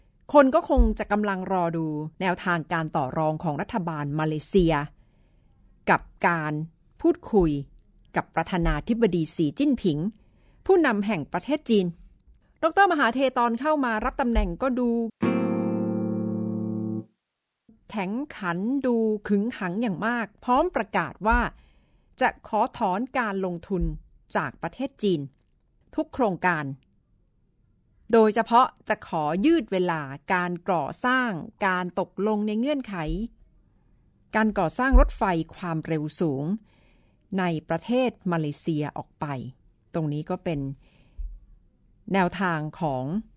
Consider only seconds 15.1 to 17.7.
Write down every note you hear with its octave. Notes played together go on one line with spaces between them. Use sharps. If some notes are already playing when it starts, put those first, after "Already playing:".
A2 F#3 A#3 C4